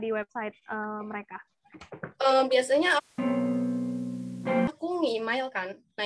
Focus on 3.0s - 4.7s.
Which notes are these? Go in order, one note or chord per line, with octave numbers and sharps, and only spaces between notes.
B1 B3 C4 C#5
F#3 A#3 C5 C#5 G5 C6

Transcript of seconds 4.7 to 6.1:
aku nge-email kan. Nah